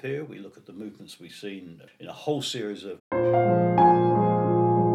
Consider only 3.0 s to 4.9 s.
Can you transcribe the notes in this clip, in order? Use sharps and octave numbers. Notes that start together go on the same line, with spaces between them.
A#2 C5
F5
F3 G#3
A#2 G#5
F3 G#3
A#2
F3 G#3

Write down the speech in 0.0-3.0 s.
period, we look at the movements we've seen in a whole series of